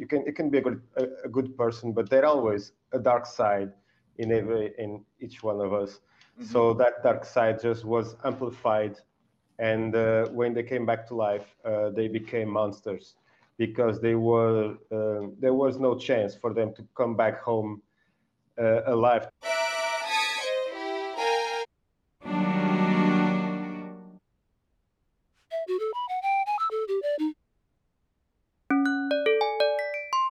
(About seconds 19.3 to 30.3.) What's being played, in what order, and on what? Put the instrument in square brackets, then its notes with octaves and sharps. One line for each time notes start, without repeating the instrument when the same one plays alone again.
[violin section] E5 A#5 D6 F#6 D7
A5 D#6 G#6 B6 C#7 D7
C5 D#5
E4 G4
A#4 F5 G5 G#5 A#5
[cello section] D#3 F#3 G3 A#3 D4 F#4
[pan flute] E5
F#4
A4
B5
F#5
G5
G#5
E6
A4
G4
D5
D#4
[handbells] C#4
F#6
D5
A4
G#5
D5
B6
D7
C6